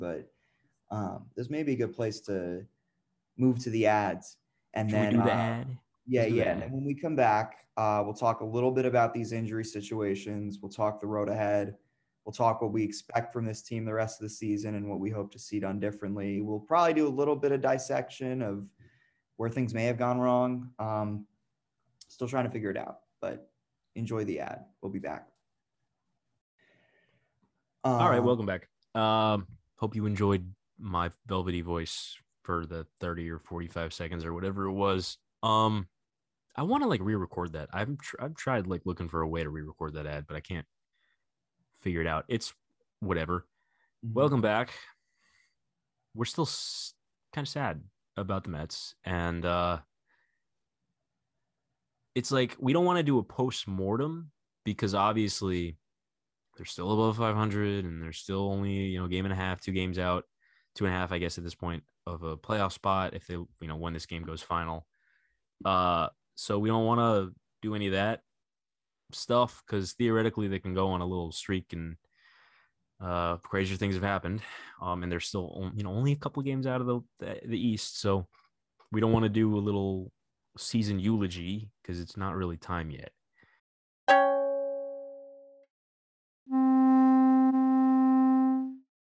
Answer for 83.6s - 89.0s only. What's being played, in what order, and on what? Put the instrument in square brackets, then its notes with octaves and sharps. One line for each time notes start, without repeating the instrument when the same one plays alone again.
[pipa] C#4 C#5 G5
[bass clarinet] C4
C4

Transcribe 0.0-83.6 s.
But um, this may be a good place to move to the ads and Should then we do the uh, ad? Yeah, Let's yeah. And when we come back, uh, we'll talk a little bit about these injury situations. We'll talk the road ahead. We'll talk what we expect from this team the rest of the season and what we hope to see done differently. We'll probably do a little bit of dissection of where things may have gone wrong. Um, still trying to figure it out, but enjoy the ad. We'll be back. All right, Um, welcome back. Um, hope you enjoyed my velvety voice for the 30 or 45 seconds or whatever it was. Um, I want to like re-record that. I've tr- I've tried like looking for a way to re-record that ad, but I can't figure it out. It's whatever. mhm. Welcome back. We're still s- kind of sad about the Mets, and uh, it's like we don't want to do a post mortem because obviously they're still above 500 and they're still only you know game and a half, two games out, two and a half, I guess at this point of a playoff spot if they you know when this game goes final. Uh, so we don't want to do any of that stuff because theoretically they can go on a little streak and uh crazier things have happened um and they're still you know only a couple games out of the the, the east so we don't want to do a little season eulogy because it's not really time yet.